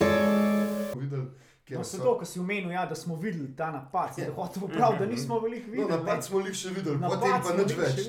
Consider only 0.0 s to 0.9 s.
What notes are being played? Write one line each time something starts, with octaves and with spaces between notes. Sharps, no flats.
G#3 A4 C#5 D5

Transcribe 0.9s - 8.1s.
videli. No, so... To, kar si omenil, ja, da smo videli ta napad, da, prav, da nismo veliko videli. No, napad smo jih še videli, potem pa nič več.